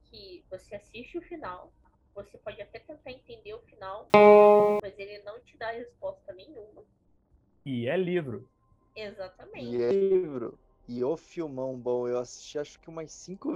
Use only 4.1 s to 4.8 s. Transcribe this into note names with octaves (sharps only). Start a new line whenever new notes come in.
G#3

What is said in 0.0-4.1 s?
que você assiste o final, você pode até tentar entender o final,